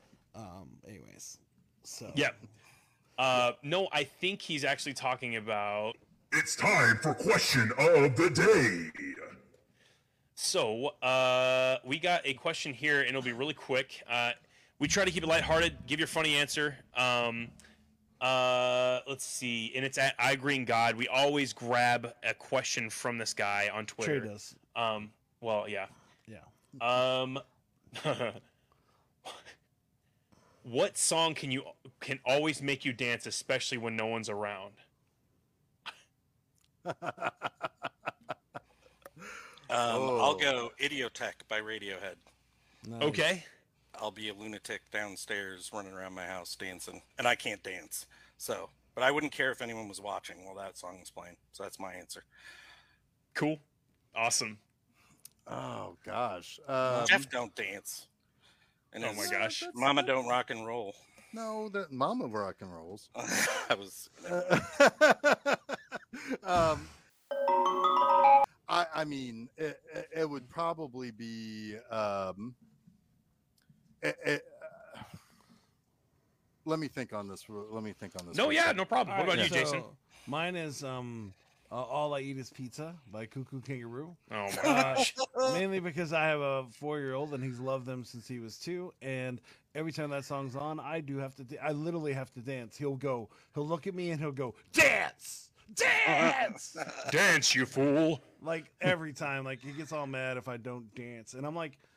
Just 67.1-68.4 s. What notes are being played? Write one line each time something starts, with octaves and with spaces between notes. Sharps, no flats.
C#5
F#4 A#5
F#4 C#6
F#4 D#6
C#5 B5
A#5
C#5
G#5